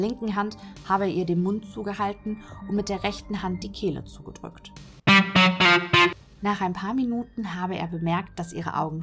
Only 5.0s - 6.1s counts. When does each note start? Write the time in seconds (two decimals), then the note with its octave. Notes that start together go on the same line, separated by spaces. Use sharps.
5.08 G3
5.36 F#3
5.61 F#3
5.65 F3
5.94 F3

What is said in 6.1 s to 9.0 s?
Nach ein paar Minuten habe er bemerkt, dass ihre Augen